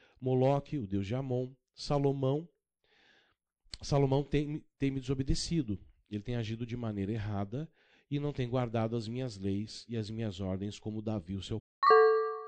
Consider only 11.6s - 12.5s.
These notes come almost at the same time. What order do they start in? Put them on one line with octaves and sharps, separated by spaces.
C#6 D6 A4